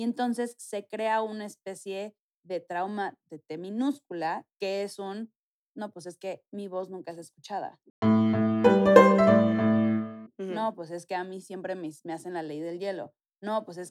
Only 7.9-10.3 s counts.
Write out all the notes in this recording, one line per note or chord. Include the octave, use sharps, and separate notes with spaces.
A2
A2
G3 B4
D5
G3 C5
E5
A2 D5
A2